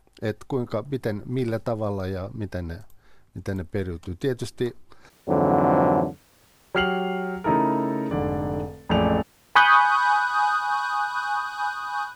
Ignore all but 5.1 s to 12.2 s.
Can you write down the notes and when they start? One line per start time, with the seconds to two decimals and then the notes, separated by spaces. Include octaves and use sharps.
5.28 F2 G#2 D3 E3 F#3
6.75 F#3 G4 F6 C7 F7 F#7
7.44 C#3 A3 D#4 E4 A4 A#4
8.11 F1 G#2 D3 D5
8.89 A1 F2 G#3 A3 D5 F7
9.55 G#5 B5 C#6 D#6 F#6 G6